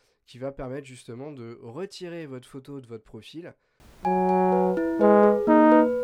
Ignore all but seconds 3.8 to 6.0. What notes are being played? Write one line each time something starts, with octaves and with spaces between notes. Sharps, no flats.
F#3 G#5
G#5
B4
E4
G#3 B4
G#4
A#3 D#4
B4